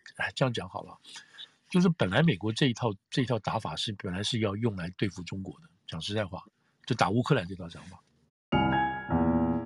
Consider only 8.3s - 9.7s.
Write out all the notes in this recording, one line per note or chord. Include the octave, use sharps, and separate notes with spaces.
C2 G#5 F6 C#7 F7
G#5 G#6
E2 A#2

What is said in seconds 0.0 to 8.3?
哎这样讲好了，就是本来美国这一套这一套打法是本来是要用来对付中国的，讲实在话，就打乌克兰这套想法，